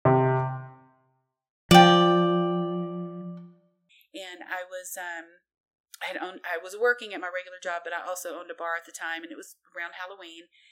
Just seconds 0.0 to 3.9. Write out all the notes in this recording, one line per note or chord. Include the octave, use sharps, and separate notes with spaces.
C3
F3 D5 G5